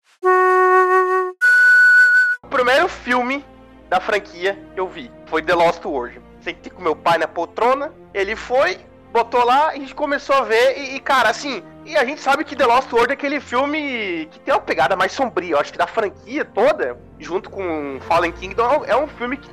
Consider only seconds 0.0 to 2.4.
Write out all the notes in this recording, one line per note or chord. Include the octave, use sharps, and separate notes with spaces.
F#4
F#6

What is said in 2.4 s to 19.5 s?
primeiro filme da franquia que eu vi. Foi The Lost World. Sentei com meu pai na poltrona, ele foi, botou lá e a gente começou a ver. E, e, cara, assim, e a gente sabe que The Lost World é aquele filme que tem uma pegada mais sombria. Eu acho que da franquia toda, junto com Fallen Kingdom, é um filme que